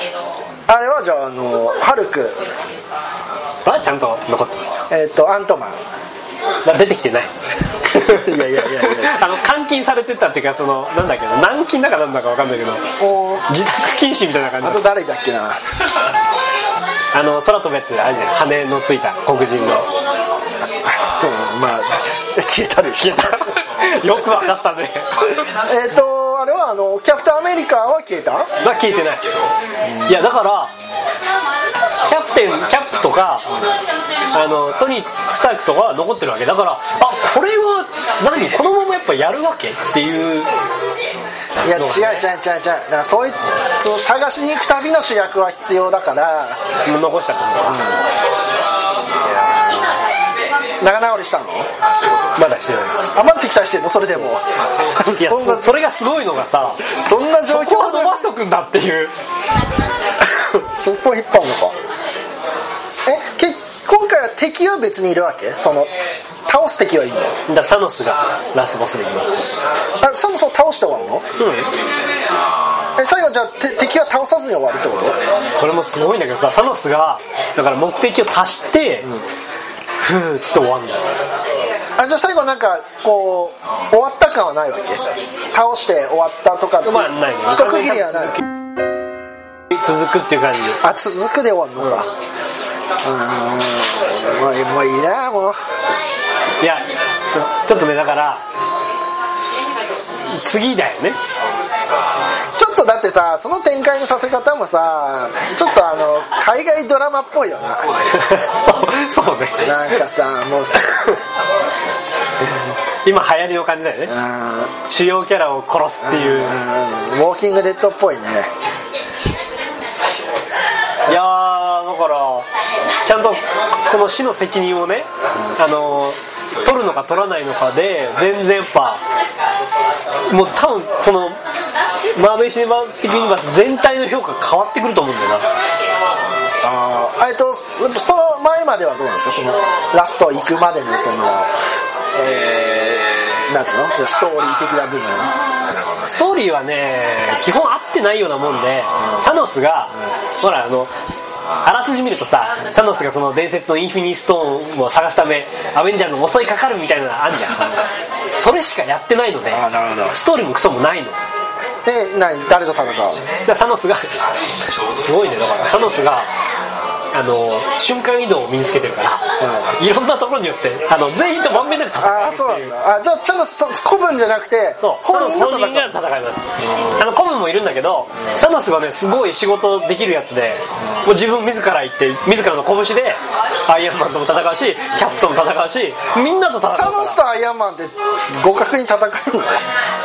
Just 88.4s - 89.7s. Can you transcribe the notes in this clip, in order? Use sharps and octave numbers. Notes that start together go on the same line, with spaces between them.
C4
F#4 C5 D#5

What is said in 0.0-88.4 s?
あれはじゃああのハルク。あちゃんと残ってますよ。えっ、とアントマン。まあ出てきてない。いやいやいやいや。あの監禁されてたっていうかそのなんだっけど軟禁だかなんだか分かんないけど。お自宅禁止みたいな感じ。あと誰だっけな。あの空飛ぶやつあるじゃん羽のついた黒人の。うんまあ消えたでしょよく分かったね。えっとあれはあのキャプテンアメリカは消えた？まあ聞いてない。いやだからキャプテンキャップとかあのトニー・スタークとかは残ってるわけ。だからあこれは何？このままやっぱやるわけっていう。いや違う違う違う違う。だからそういう探しに行く旅の主役は必要だから。残したと思う仲直りしたの？まだしてないあまだ敵対してんの？それでも。いやそそそれがすごいのがさそんな状そこは伸況ばしとくんだっていう。そこ引っ張るのか。えけ今回は敵は別にいるわけ？その倒す敵はいいの？だからサノスがラスボスできます。あそもそも倒して終わるの？え最後じゃあて敵は倒さずに終わるってこと？それもすごいんだけどさサノスがだから目的を達して、ふーっつって終わんだよあじゃあ最後なんかこう終わった感はないわけ？倒して終わったとかってまあないね。一区切りはない。